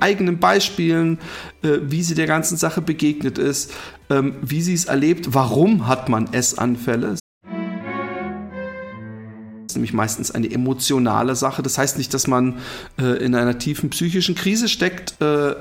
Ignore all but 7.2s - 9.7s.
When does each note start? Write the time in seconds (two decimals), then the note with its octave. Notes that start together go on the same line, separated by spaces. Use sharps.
7.45 F#3 G#3 A3 E4
7.84 A2 G#3 C#4 F4 F#4 C#5
8.18 E2 E3 G#3
8.52 G3 C5
8.90 A2